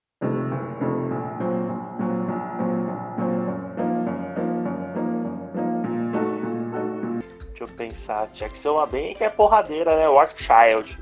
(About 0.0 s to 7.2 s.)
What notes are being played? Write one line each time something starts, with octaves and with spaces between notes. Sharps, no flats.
F2 C3 D#3 A3
F#1
F2 C3 D#3 A3
A#1
A#2 F#3 C4
A#1
A#2 F#3 C4
A#1
A#2 F#3 C4
A#1
A#2 F#3 C4
F#2
F3 A#3 D#4
F#2
F3 A#3 D#4
F#2
F3 A#3 D#4
F#2
F3 A#3 D#4
A#2
A3 D#4 F#4 A4
A#2
A3 D#4 F#4 A4
A#2